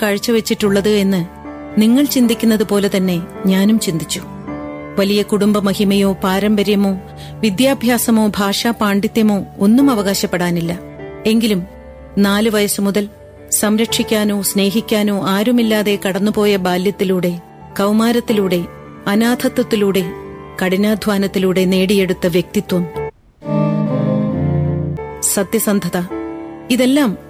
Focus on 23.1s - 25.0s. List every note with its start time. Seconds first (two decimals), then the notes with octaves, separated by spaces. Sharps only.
23.43 D#3 G#3 D4
23.87 C3 D#3 G#3 C4
24.31 F2 D3 F3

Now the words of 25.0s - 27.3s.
സത്യസന്ധത ഇതെല്ലാം